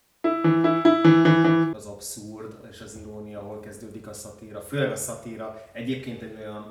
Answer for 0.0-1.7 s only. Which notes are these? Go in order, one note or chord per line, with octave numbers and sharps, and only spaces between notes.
E4
E3
E4
E4
E3
E3
E3